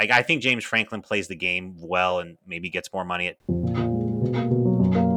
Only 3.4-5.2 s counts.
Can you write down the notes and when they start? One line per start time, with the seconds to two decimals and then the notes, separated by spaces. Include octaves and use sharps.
3.49 F2
3.63 A#2
3.77 A#2
3.92 G#3
4.07 G#3
4.21 B2
4.36 A#3
4.51 B2
4.65 F#3
4.80 F#2
4.95 A#3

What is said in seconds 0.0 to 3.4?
I, I, think James Franklin plays the game well and maybe gets more money at